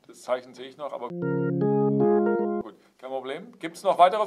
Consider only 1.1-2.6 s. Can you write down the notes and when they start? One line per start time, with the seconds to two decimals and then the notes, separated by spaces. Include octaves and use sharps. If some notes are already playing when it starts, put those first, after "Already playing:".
Already playing: F3
1.22 C#3 A#4
1.61 G#3 G#4
2.00 F4 G#4
2.26 A#4
2.39 G#3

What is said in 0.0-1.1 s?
Das Zeichen sehe ich noch, aber